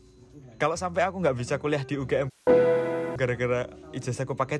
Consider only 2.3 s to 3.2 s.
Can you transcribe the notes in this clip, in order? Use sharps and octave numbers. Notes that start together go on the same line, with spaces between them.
C3 F3 G#3 B3 E4 B4